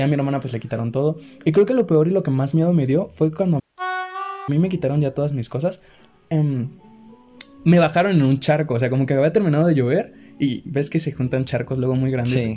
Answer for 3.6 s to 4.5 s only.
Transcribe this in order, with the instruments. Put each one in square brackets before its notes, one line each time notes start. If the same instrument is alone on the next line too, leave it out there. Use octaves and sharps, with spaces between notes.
[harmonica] F#4
G4